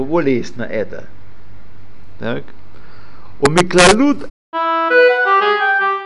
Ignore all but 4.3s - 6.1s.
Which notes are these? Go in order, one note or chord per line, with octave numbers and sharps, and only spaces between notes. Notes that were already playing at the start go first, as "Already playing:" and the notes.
E4
B4
F#5
G4
G#4
G5
G4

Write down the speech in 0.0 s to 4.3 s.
воля есть на это. Так? У Миклалут